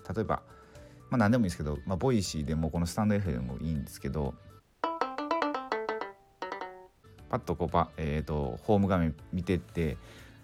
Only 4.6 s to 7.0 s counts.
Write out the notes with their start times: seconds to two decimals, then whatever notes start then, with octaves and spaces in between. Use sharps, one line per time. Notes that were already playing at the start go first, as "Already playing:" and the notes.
4.84 E4
5.01 C4
5.18 D4
5.31 E4
5.42 D4
5.54 C4
5.72 A3
5.89 A3
6.01 G3
6.42 F#3
6.52 G3
6.61 F#3